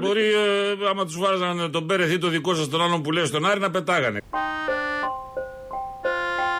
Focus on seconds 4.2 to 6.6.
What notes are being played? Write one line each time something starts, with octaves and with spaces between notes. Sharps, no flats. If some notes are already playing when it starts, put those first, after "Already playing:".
D#4 G5 C6
D4 C5
G5 C6
C5
G5 C6
F4 C5
G5 C6